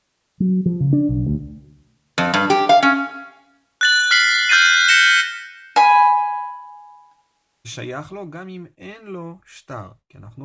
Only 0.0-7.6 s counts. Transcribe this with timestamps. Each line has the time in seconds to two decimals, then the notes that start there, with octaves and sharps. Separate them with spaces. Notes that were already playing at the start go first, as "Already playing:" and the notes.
0.40 F#3
0.66 F3
0.80 C#3
0.93 D4
1.09 B1
1.26 D2
2.18 F2
2.34 G2
2.50 G4
2.69 F5
2.83 C#4
3.81 F#6 A6 F#7
4.11 F6 B6 C7 F#7
4.49 F6 G6 A6 C7 D#7
4.88 A#6 C#7 E7 G7
5.76 G#5 B5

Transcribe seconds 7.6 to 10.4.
שייך לו גם אם אין לו שטר. כי אנחנו